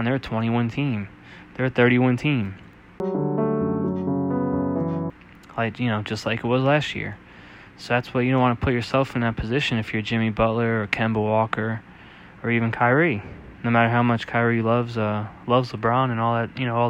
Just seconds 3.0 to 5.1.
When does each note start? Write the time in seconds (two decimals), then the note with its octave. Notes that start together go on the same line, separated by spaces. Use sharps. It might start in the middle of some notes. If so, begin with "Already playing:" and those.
Already playing: F#3 G3
3.15 D3
3.38 A3
3.60 F#2
3.84 F#3
4.07 C#3
4.30 B3
4.53 F#2
4.75 E3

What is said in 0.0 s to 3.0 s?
they're a 21 team. They're a 31 team.